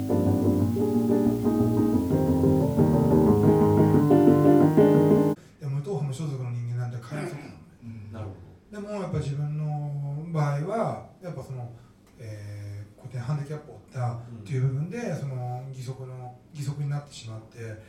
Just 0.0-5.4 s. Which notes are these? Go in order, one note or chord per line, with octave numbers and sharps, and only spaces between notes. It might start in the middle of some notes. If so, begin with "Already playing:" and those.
Already playing: G#1
G2 F3 A#3 D4
G#1
G2 F3 A#3 D4
A#2
G3 D4 G#4
A#2
G3 D4 G#4
A#1
A#2 G#3 D#4
A#1
A#2 G#3 D#4
F2
D#3 G3 C4
F2
D#3 G3 C4
F1
D#2 D#3 G3
F1
D#2 D#3 G3
G#2
D#3 G#3
G#2
D#3 G#3
D3
G3 D4 F4
D3
G3 D4 F4
D#3
G#3 D4
D#3
G#3
D4